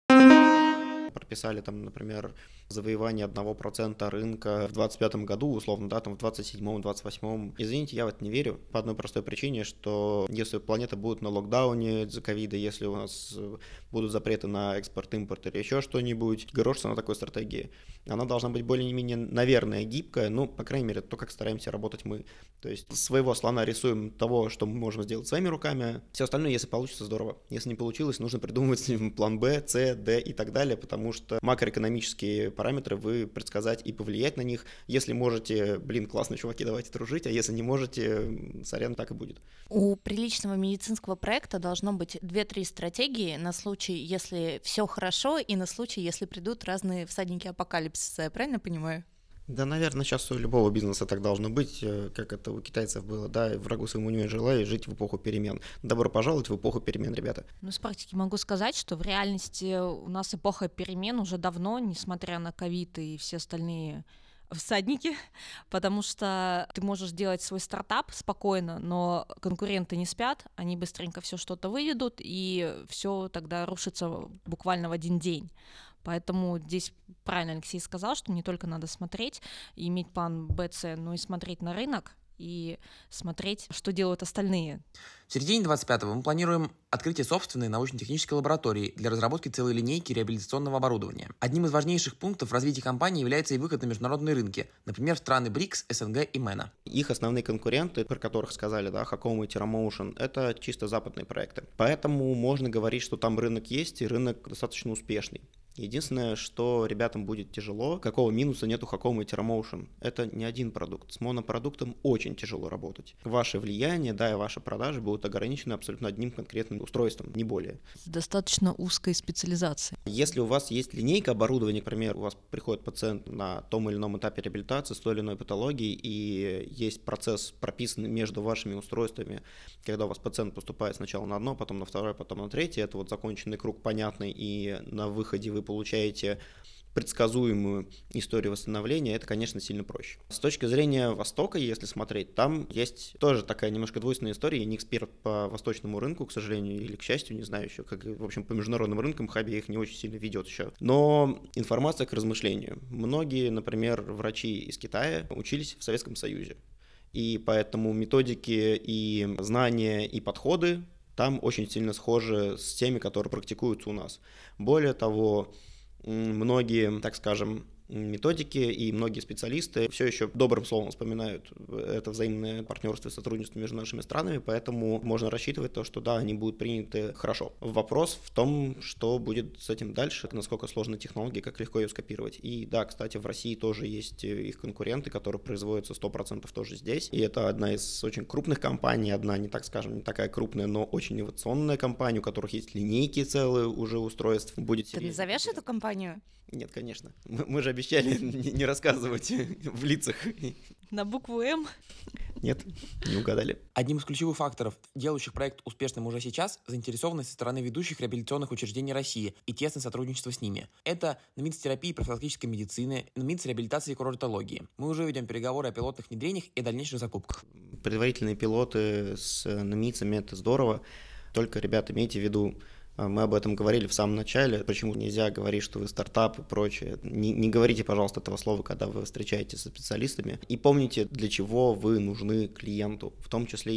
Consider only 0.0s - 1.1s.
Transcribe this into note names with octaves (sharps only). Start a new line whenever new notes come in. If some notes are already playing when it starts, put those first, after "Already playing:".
C4
C4
D#4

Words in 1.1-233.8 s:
прописали, там, например, завоевание 1% рынка в 2025 году, условно, да, там в 27-м, 28-м, извините, я в это не верю по одной простой причине, что если планета будет на локдауне из-за ковида, если у нас будут запреты на экспорт, импорт или еще что-нибудь, грошься на такой стратегии. Она должна быть более-менее, наверное, гибкая, ну, по крайней мере, то, как стараемся работать мы. То есть своего слона рисуем того, что мы можем сделать своими руками, все остальное, если получится, здорово. Если не получилось, нужно придумывать план Б, С, Д и так далее, потому что макроэкономические параметры вы предсказать и повлиять на них. Если можете, блин, классно, чуваки, давайте дружить, а если не можете, сорян, так и будет. У приличного медицинского проекта должно быть 2-3 стратегии на случай, если все хорошо, и на случай, если придут разные всадники апокалипсиса, я правильно понимаю? Да, наверное, сейчас у любого бизнеса так должно быть, э, как это у китайцев было, да, врагу своему не желаю жить в эпоху перемен. Добро пожаловать в эпоху перемен, ребята. Ну, с практики могу сказать, что в реальности у нас эпоха перемен уже давно, несмотря на ковид и все остальные всадники, потому что ты можешь делать свой стартап спокойно, но конкуренты не спят, они быстренько все что-то выведут, и все тогда рушится буквально в один день. Поэтому здесь правильно Алексей сказал, что не только надо смотреть и иметь план Б, С, но и смотреть на рынок, и смотреть, что делают остальные. В середине 25-го мы планируем открытие собственной научно-технической лаборатории для разработки целой линейки реабилитационного оборудования. Одним из важнейших пунктов развития компании является и выход на международные рынки, например, в страны БРИКС, СНГ и МЭНА. Их основные конкуренты, про которых сказали, да, Хаком и Terramotion, это чисто западные проекты. Поэтому можно говорить, что там рынок есть, и рынок достаточно успешный. Единственное, что ребятам будет тяжело, какого минуса нету Hacom и TerraMotion. Это не один продукт. С монопродуктом очень тяжело работать. Ваше влияние, да, и ваши продажи будут ограничены абсолютно одним конкретным устройством, не более. Достаточно узкой специализации. Если у вас есть линейка оборудования, к примеру, у вас приходит пациент на том или ином этапе реабилитации с той или иной патологией, и есть процесс прописанный между вашими устройствами, когда у вас пациент поступает сначала на одно, потом на второе, потом на третье, это вот законченный круг понятный, и на выходе вы получаете предсказуемую историю восстановления, это, конечно, сильно проще. С точки зрения Востока, если смотреть, там есть тоже такая немножко двойственная история. Я не эксперт по восточному рынку, к сожалению, или к счастью, не знаю еще, как, в общем, по международным рынкам Хаби их не очень сильно ведет еще. Но информация к размышлению. Многие, например, врачи из Китая учились в Советском Союзе. И поэтому методики и знания и подходы там очень сильно схожи с теми, которые практикуются у нас. Более того, многие, так скажем, методики, и многие специалисты все еще добрым словом вспоминают это взаимное партнерство и сотрудничество между нашими странами, поэтому можно рассчитывать то, что да, они будут приняты хорошо. Вопрос в том, что будет с этим дальше, насколько сложны технологии, как легко ее скопировать. И да, кстати, в России тоже есть их конкуренты, которые производятся 100% тоже здесь, и это одна из очень крупных компаний, одна не так скажем, не такая крупная, но очень инновационная компания, у которых есть линейки целые уже устройств. Будет Ты назовешь эту компанию? Нет, конечно. Мы, мы же обещали не рассказывать в лицах. На букву М? Нет, не угадали. Одним из ключевых факторов, делающих проект успешным уже сейчас, заинтересованность со стороны ведущих реабилитационных учреждений России и тесное сотрудничество с ними. Это НМИЦ терапии и профилактической медицины, НМИЦ реабилитации и курортологии. Мы уже ведем переговоры о пилотных внедрениях и дальнейших закупках. Предварительные пилоты с НМИЦами– это здорово. Только, ребята, имейте в виду, мы об этом говорили в самом начале, почему нельзя говорить, что вы стартап и прочее. Не, не говорите, пожалуйста, этого слова, когда вы встречаетесь со специалистами. И помните, для чего вы нужны клиенту, в том числе,